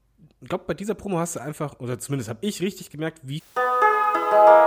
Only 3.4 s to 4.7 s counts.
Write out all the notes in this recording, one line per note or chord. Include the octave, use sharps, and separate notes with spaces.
B3
G#4
E4
G#3
A#3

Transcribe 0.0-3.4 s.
ich glaube, bei dieser Promo hast du einfach, oder zumindest habe ich richtig gemerkt, wie